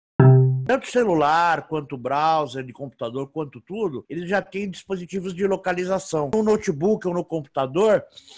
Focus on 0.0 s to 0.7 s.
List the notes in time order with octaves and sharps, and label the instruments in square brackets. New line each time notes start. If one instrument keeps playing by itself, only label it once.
[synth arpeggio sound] C3